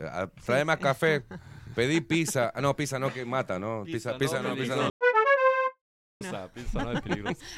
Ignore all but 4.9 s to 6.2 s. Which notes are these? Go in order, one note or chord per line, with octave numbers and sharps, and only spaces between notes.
B4
A4
C#5
C5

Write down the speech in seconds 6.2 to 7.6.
peligrosa, pizza no es peligrosa.